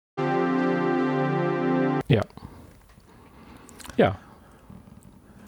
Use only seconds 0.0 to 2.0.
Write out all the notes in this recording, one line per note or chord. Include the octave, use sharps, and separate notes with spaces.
D3 F3 C4 G4
G4
G4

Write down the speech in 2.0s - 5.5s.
Ja. Ja.